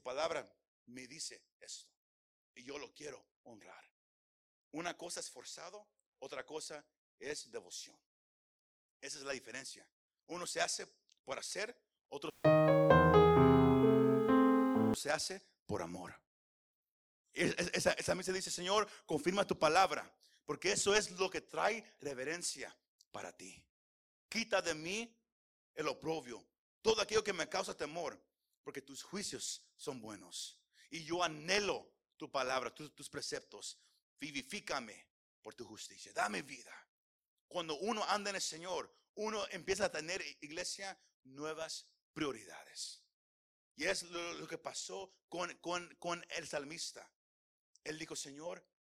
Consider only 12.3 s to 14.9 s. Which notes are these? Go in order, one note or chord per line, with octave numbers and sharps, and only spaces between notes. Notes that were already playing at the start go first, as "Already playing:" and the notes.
D#3 D#5
C#5
E2 C5
G#4
C3
A3
C4
A2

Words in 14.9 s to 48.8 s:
se hace por amor. Esa, esa misa dice, Señor, confirma tu palabra, porque eso es lo que trae reverencia para ti. Quita de mí el oprobio, todo aquello que me causa temor, porque tus juicios son buenos. Y yo anhelo tu palabra, tus preceptos. Vivifícame por tu justicia. Dame vida. Cuando uno anda en el Señor, uno empieza a tener, iglesia, nuevas prioridades. Y es lo, que pasó con, con, con el salmista. Él dijo, Señor,